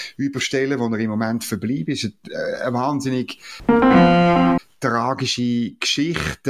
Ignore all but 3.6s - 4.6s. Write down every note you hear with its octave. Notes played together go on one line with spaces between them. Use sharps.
A#3
C4
F3 B3
C4